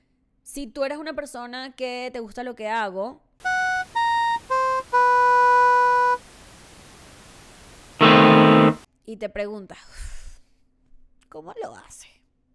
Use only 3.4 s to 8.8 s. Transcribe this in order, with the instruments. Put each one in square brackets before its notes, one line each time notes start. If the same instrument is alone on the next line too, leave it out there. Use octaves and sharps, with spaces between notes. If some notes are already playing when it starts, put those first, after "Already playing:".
[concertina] F#5
A#5
C5
B4
[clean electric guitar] D#3 A3 B3 C4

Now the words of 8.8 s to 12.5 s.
y te preguntas, ¿cómo lo hace?